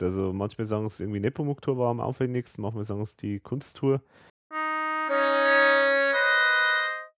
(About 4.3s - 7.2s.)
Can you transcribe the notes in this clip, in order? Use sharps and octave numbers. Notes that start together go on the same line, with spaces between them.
D#4
C#4 D#4 C#5
B4 C5 D#5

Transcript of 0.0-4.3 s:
Also manchmal sagen es irgendwie Nepomuk-Tour war am aufwendigsten, manchmal sagen es die Kunsttour.